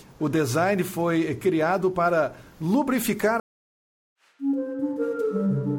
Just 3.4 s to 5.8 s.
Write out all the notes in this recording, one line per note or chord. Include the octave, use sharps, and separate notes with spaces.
C#4
C5
D4
A#4
A4
G3
C#3
D4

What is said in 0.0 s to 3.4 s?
o design foi criado para lubrificar